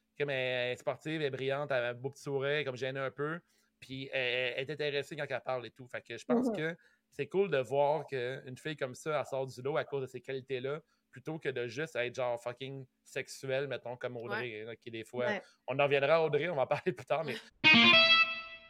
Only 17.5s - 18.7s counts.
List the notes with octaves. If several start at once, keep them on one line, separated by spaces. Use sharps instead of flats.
D#4
A#3
F4
E5